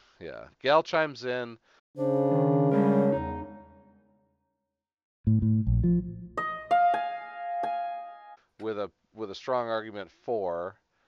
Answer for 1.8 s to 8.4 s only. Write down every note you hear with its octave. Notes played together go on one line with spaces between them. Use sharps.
C#3 D4 C5
D#3
G3 G#3 A#4 C#5
E2 D#4
A2
A2
A#1
F3
D#5
F5
G#5
G#5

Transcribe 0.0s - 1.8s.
Yeah, yeah. Gail chimes in